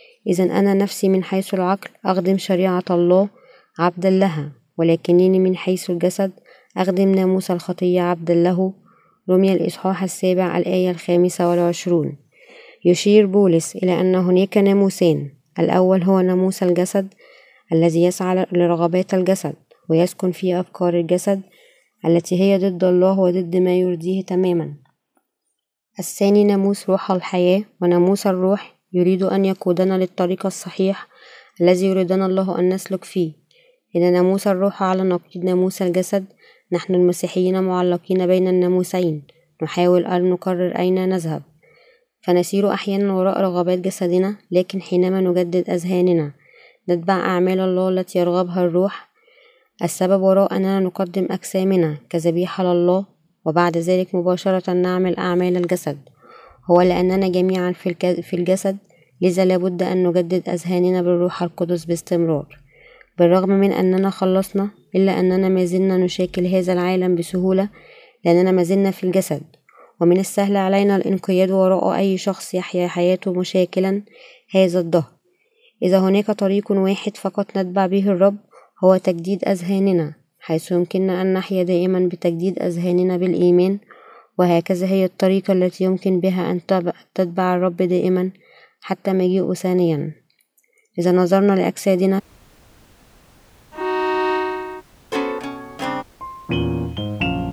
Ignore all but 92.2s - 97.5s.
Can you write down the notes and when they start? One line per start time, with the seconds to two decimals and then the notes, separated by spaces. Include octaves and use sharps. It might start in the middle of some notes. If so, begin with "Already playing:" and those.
93.75 D#4 F#4
95.12 B3 C#4 F#4 A4 C5
95.41 B2 C#4
95.79 G2 C#3 C4 D4
96.21 C6
96.49 E2 A#2 C#4 D#7 F#7 G7
96.97 G#2 G7
97.20 A#1 F#2 C#3 F5 E7 F7